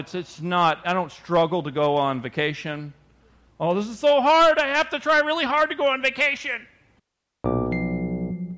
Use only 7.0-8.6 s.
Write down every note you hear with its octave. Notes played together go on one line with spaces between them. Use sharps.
B1 A#2 F#3 D6
F3 F#3 C7